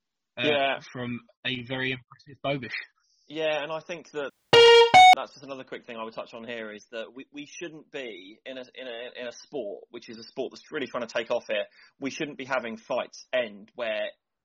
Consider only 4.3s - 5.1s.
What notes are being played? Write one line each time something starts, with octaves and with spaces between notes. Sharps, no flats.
A#4
F#5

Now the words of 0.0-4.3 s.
uh, yeah. from a very impressive Bobish. Yeah, and I think that